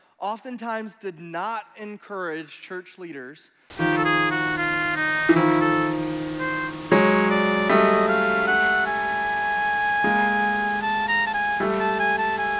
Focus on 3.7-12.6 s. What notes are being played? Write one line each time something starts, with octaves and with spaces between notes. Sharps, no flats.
D#3 F3 G4
A4
G#4
F#4
F4
D#4
E3
D#3 F3 E4
A4
C5
F#3 G#3 C#5
D5
G3 A3 D#5
F5
F#5
G#5
G#3 A#3
A5
A#5
A5
G#5
G3 A3
A5
G#5
A5
G#5